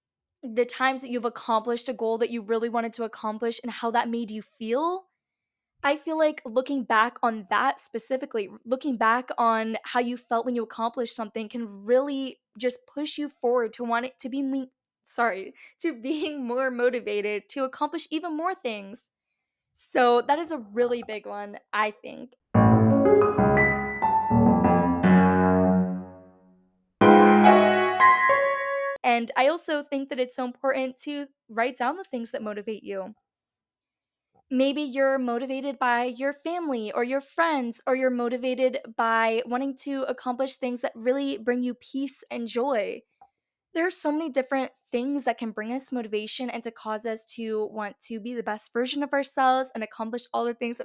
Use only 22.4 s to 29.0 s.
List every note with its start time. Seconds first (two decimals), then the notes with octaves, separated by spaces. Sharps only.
22.54 A1
22.71 A2
22.90 C#4
23.05 G#4
23.21 D#6
23.38 C#2
23.57 B6
24.02 A5
24.30 D#1
24.46 F2
24.64 F2
25.04 F#2
27.01 G#2 G#3 F4 B4 G5
27.44 F#4 D#5 E5 F#5 G#5
28.00 C6 G#6 A#6 B6
28.29 C#5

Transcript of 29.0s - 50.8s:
And I also think that it's so important to write down the things that motivate you. Maybe you're motivated by your family or your friends, or you're motivated by wanting to accomplish things that really bring you peace and joy. There are so many different things that can bring us motivation and to cause us to want to be the best version of ourselves and accomplish all the things that